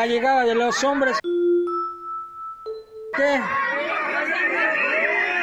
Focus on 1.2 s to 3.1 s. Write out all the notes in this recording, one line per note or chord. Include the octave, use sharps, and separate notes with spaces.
F4
E6
A4